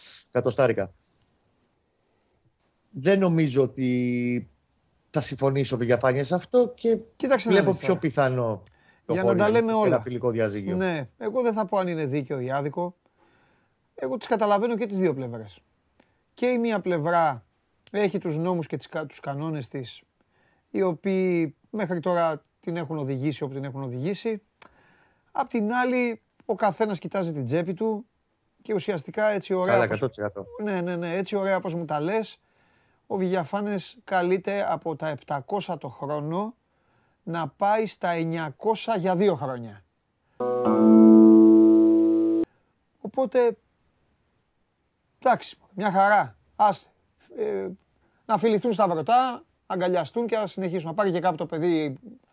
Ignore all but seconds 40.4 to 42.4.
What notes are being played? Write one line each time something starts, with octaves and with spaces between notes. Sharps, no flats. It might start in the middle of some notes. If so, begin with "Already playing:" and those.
Already playing: B2
A2